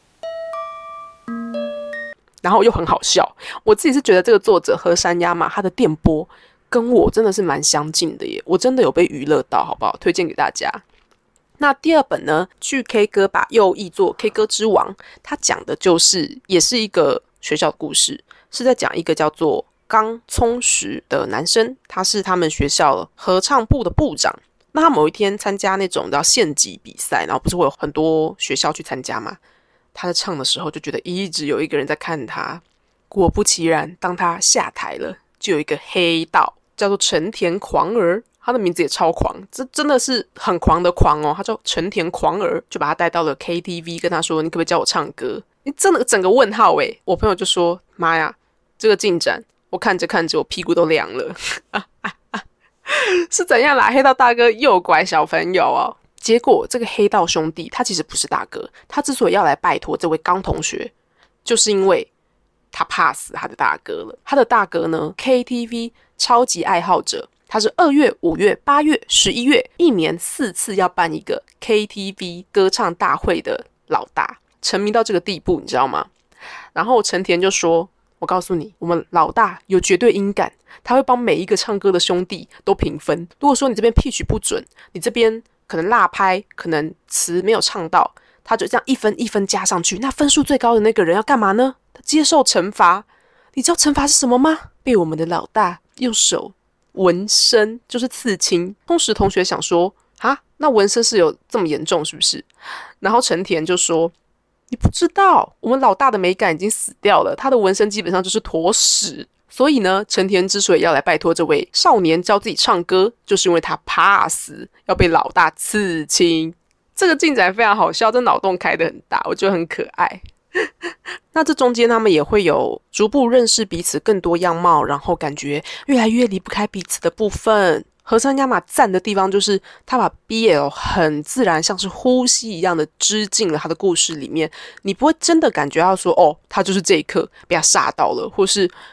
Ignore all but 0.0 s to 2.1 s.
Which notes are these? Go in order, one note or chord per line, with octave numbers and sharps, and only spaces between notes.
E5
D6
A#3
D5
A#6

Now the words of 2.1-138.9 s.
然后又很好笑。我自己是觉得这个作者和山鸭嘛，他的电波跟我真的是蛮相近的耶，我真的有被娱乐到，好不好？推荐给大家。那第二本呢？去 K 歌吧，又译作 K 歌之王。他讲的就是也是一个学校的故事，是在讲一个叫做刚聪实的男生，他是他们学校合唱部的部长。那他某一天参加那种叫县级比赛，然后不是会有很多学校去参加吗？他在唱的时候就觉得一直有一个人在看他。果不其然，当他下台了，就有一个黑道叫做成田狂儿。他的名字也超狂，这真的是很狂的狂哦。他叫成田狂儿，就把他带到了 KTV，跟他说：“你可不可以教我唱歌？”你真的整个问号诶。我朋友就说：“妈呀，这个进展，我看着看着，我屁股都凉了。是怎样啦？黑道大哥诱拐小朋友哦？结果这个黑道兄弟他其实不是大哥，他之所以要来拜托这位刚同学，就是因为他怕死他的大哥了。他的大哥呢，KTV 超级爱好者。他是二月、五月、八月、十一月，一年四次要办一个 KTV 歌唱大会的老大，沉迷到这个地步，你知道吗？然后陈田就说：“我告诉你，我们老大有绝对音感，他会帮每一个唱歌的兄弟都评分。如果说你这边 P 曲不准，你这边可能落拍，可能词没有唱到，他就这样一分一分加上去。那分数最高的那个人要干嘛呢？他接受惩罚。你知道惩罚是什么吗？被我们的老大用手。”纹身就是刺青。当时同学想说啊，那纹身是有这么严重是不是？然后陈田就说：“你不知道，我们老大的美感已经死掉了，他的纹身基本上就是坨屎。所以呢，陈田之所以要来拜托这位少年教自己唱歌，就是因为他怕死要被老大刺青。这个进展非常好笑，这脑洞开得很大，我觉得很可爱。”那这中间他们也会有逐步认识彼此更多样貌，然后感觉越来越离不开彼此的部分。和山亚马赞的地方就是他把 BL 很自然，像是呼吸一样的织进了他的故事里面，你不会真的感觉到说，哦，他就是这一刻被他杀到了，或是